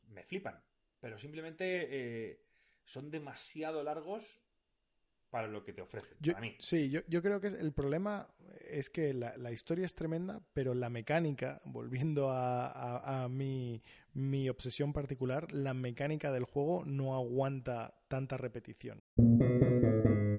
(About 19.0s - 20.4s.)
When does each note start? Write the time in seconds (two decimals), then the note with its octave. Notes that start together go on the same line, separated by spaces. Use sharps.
19.18 A#2
19.40 B2
19.61 B2
19.83 A2
20.05 G#2